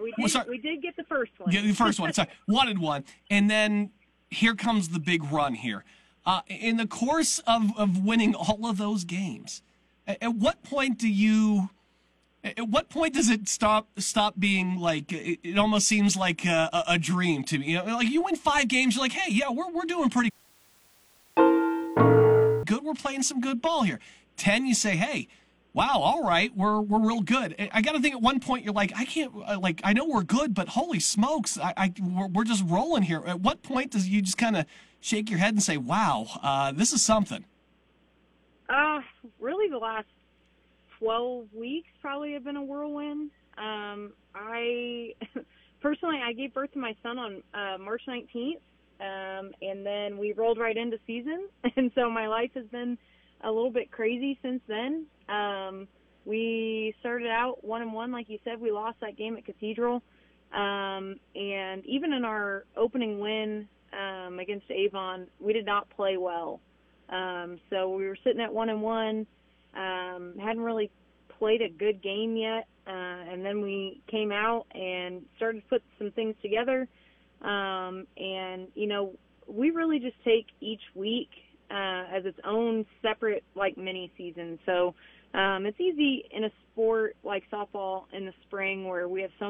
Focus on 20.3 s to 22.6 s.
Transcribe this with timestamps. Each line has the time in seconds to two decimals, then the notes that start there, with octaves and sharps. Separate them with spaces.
21.37 E4 A#4 C5 A5
21.97 A1 A#2 A#3 D#4 A4 C#6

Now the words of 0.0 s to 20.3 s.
We did, sorry. we did get the first one. Yeah, the first one. Sorry. One and one. And then here comes the big run here. Uh, in the course of, of winning all of those games, at, at what point do you at what point does it stop stop being like it, it almost seems like a, a, dream to me? You know, like you win five games, you're like, hey, yeah, we're we're doing pretty